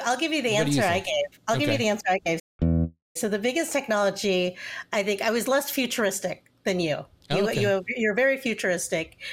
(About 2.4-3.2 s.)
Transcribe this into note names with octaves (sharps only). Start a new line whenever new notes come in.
E2